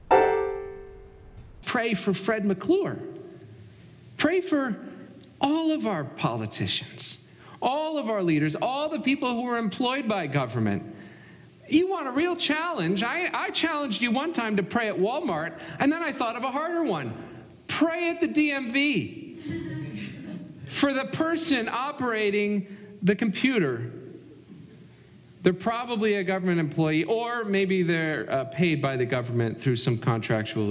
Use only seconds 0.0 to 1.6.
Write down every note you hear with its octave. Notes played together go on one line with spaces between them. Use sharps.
G4 A4 C5 F#5 A5 A#5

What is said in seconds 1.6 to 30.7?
pray for Fred McClure. Pray for all of our politicians, all of our leaders, all the people who are employed by government you want a real challenge? I, I challenged you one time to pray at Walmart, and then I thought of a harder one pray at the DMV for the person operating the computer. They're probably a government employee, or maybe they're uh, paid by the government through some contractual